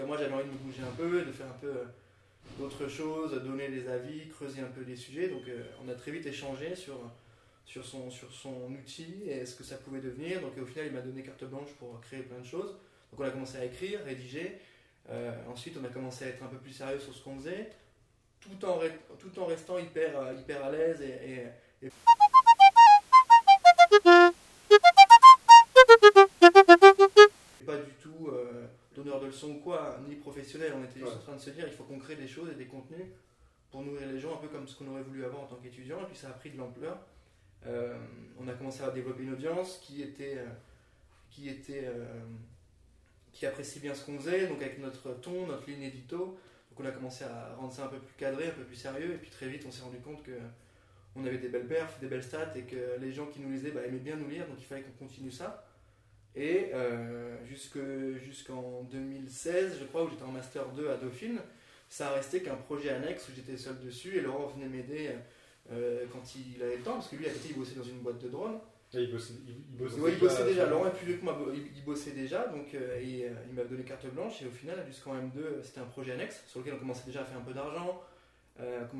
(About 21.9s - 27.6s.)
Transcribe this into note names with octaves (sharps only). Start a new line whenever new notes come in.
A#5
G#5
C6
A#5
G5
A#5
G#5
C6
A#5
G5
F5
F5
G#4
F4
G#4
F5
G5
A#5
C6
A#5
C5
A#4
G#4
G4
F4
G4
F4
G4
G4
G#4